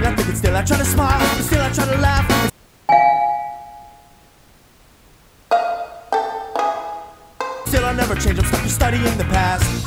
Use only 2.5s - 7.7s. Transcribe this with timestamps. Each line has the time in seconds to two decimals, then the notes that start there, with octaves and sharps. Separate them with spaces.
2.89 F5 G#5
5.51 D#5 F5
6.12 A4 G5
6.56 E3 G#4
7.40 C5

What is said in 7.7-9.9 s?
still I'll never change, I'm stuck in studying the past.